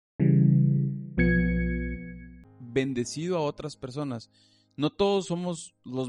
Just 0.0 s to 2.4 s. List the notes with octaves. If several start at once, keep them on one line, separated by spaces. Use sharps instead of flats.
C#3 E3 G3
B1 F3 B3 G#6 C#7